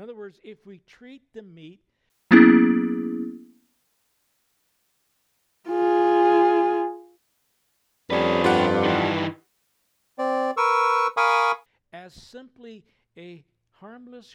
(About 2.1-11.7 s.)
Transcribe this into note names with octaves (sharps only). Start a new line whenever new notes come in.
F#3 A#3 B3 C#4 E4 G#4
F4 G#4
F2 G3 C#4 D4 G#4 B4
G2 F4 G4 F#5
D#3 E3
C4 D5
A#4 B4 C#6 E6
A#4 F5 G#5 B5 C#6 D#6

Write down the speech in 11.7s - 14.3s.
as simply a harmless